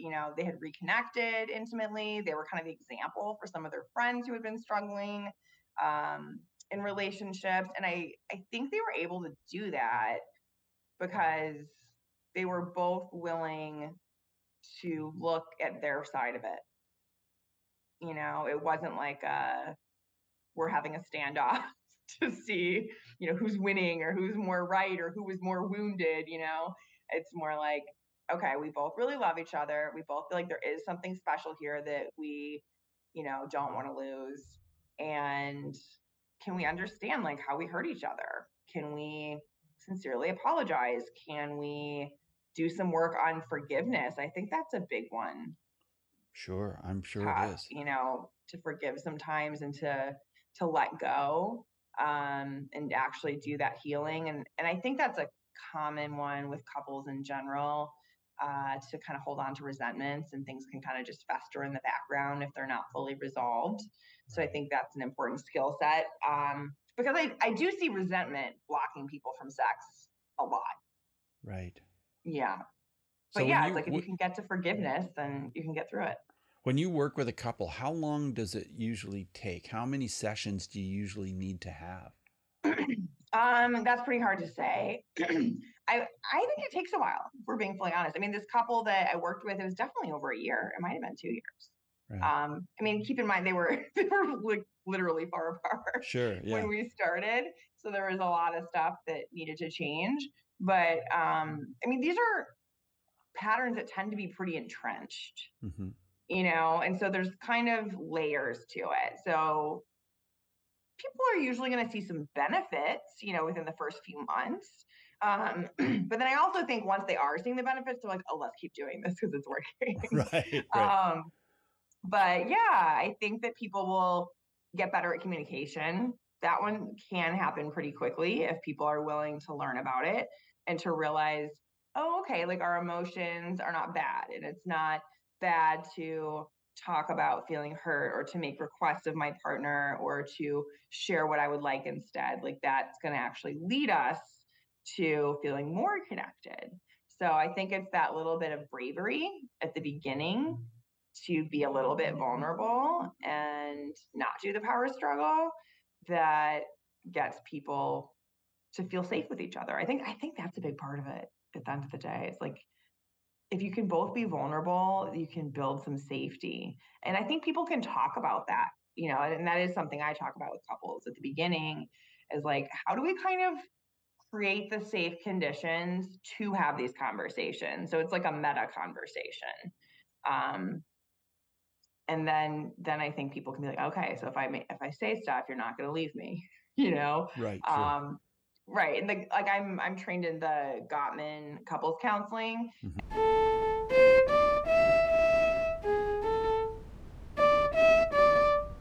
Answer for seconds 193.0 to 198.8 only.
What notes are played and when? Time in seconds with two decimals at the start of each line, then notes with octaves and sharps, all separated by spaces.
193.14 A4
193.92 C5
194.30 D5
194.68 E5
195.07 E5
195.84 G#4
196.23 A4
197.38 D5
197.76 E5
198.15 D5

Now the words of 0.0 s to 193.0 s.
you know, they had reconnected intimately. They were kind of the example for some of their friends who had been struggling um, in relationships. And I, I think they were able to do that because they were both willing to look at their side of it. You know, it wasn't like a, uh, we're having a standoff to see, you know, who's winning or who's more right or who was more wounded, you know. It's more like, okay, we both really love each other. We both feel like there is something special here that we, you know, don't want to lose. And can we understand like how we hurt each other? Can we sincerely apologize? Can we do some work on forgiveness? I think that's a big one. Sure, I'm sure it is. You know, to forgive sometimes and to to let go um, and actually do that healing. And and I think that's a common one with couples in general. Uh, to kind of hold on to resentments and things can kind of just fester in the background if they're not fully resolved. So I think that's an important skill set. Um, because I, I do see resentment blocking people from sex a lot. Right. Yeah. But so yeah, you, it's like if you can get to forgiveness, then you can get through it. When you work with a couple, how long does it usually take? How many sessions do you usually need to have? um, that's pretty hard to say. I I think it takes a while. If we're being fully honest. I mean, this couple that I worked with, it was definitely over a year. It might have been two years. Right. Um, I mean, keep in mind they were they were like literally far apart. Sure. Yeah. When we started, so there was a lot of stuff that needed to change. But um, I mean, these are patterns that tend to be pretty entrenched. Mm-hmm. You know, and so there's kind of layers to it. So people are usually going to see some benefits, you know, within the first few months. Um, but then I also think once they are seeing the benefits, they're like, oh, let's keep doing this because it's working. Right. right. Um, but yeah, I think that people will get better at communication. That one can happen pretty quickly if people are willing to learn about it and to realize, oh, okay, like our emotions are not bad. And it's not bad to talk about feeling hurt or to make requests of my partner or to share what I would like instead. Like that's going to actually lead us to feeling more connected. So I think it's that little bit of bravery at the beginning to be a little bit vulnerable and not do the power struggle that gets people to feel safe with each other. I think I think that's a big part of it at the end of the day. It's like if you can both be vulnerable, you can build some safety. And I think people can talk about that, you know, and that is something I talk about with couples at the beginning is like how do we kind of create the safe conditions to have these conversations. So it's like a meta conversation. Um, and then then I think people can be like, okay, so if I may, if I say stuff, you're not going to leave me, you know? Right. True. Um, right. And the, like I'm I'm trained in the Gottman couples counseling, mm-hmm.